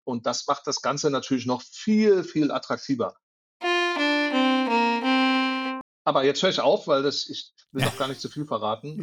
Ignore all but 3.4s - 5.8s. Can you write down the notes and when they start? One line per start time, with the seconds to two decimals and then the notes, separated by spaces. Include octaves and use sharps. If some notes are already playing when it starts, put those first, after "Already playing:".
3.63 F4
3.98 D4
4.33 C4
4.69 A#3
5.03 C4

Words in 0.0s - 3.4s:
Und das macht das Ganze natürlich noch viel, viel attraktiver.